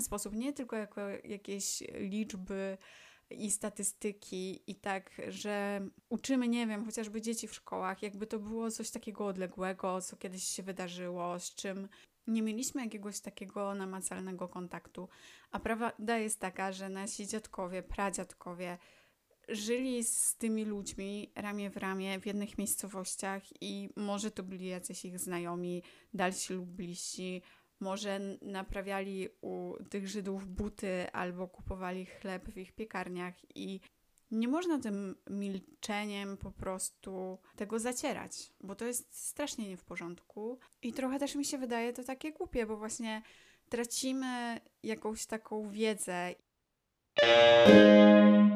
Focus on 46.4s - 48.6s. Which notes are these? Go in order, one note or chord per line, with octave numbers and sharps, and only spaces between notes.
A#4 D5
G#3 D#4 G#4 C5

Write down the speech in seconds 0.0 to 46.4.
sposób, nie tylko jako jakieś liczby i statystyki i tak, że uczymy, nie wiem, chociażby dzieci w szkołach, jakby to było coś takiego odległego, co kiedyś się wydarzyło, z czym nie mieliśmy jakiegoś takiego namacalnego kontaktu. A prawda jest taka, że nasi dziadkowie, pradziadkowie żyli z tymi ludźmi ramię w ramię w jednych miejscowościach i może to byli jacyś ich znajomi, dalsi lub bliżsi, może naprawiali u tych Żydów buty albo kupowali chleb w ich piekarniach i nie można tym milczeniem po prostu tego zacierać, bo to jest strasznie nie w porządku. I trochę też mi się wydaje to takie głupie, bo właśnie tracimy jakąś taką wiedzę